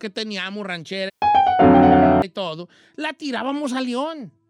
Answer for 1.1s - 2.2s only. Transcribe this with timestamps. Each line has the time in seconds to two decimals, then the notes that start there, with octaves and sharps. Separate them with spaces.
1.22 G#5
1.35 G5
1.47 F#5
1.59 F2 D3 F#3 F5
1.74 G5
1.83 F#5
1.92 F5
2.02 E5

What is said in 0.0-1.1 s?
que teníamos, ranchera